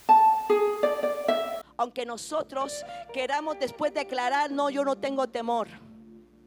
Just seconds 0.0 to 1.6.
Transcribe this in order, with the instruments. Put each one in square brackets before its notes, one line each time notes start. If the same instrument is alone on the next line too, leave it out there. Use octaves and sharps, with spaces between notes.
[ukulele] A5
G#4
D5
D5
E5